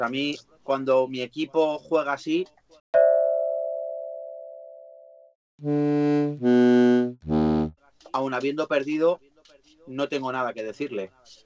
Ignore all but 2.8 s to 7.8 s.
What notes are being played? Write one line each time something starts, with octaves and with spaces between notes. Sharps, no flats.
C5 D5 E5
D3
B2
D#2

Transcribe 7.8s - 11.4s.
aun habiendo perdido, no tengo nada que decirle.